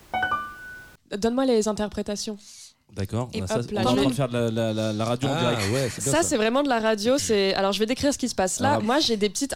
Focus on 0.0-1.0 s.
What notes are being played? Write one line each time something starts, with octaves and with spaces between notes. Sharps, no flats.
F#5
F#6
D6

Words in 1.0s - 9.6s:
Donne-moi les interprétations. D'accord. Et ça, hop, là, on est en train de faire de la, la, la, la radio en Ah direct. ouais, c'est bien Ça, c'est vraiment de la radio. C'est alors je vais décrire ce qui se passe là. Alors- Moi, j'ai des petites.